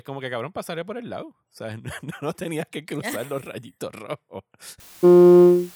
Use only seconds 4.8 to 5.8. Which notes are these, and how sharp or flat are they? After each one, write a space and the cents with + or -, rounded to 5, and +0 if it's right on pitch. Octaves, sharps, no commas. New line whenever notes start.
F3 +25